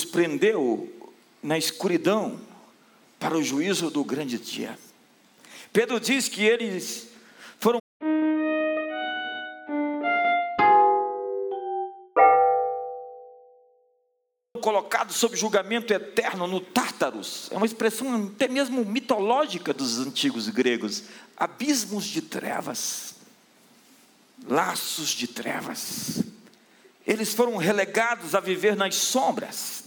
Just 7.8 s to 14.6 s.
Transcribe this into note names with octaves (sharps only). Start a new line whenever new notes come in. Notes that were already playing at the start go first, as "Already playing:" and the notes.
D#4
D#5
F#5
D4
F5
F4 G4 G#4 B4
F#4 G5
A4 B4 D#5 F5 G5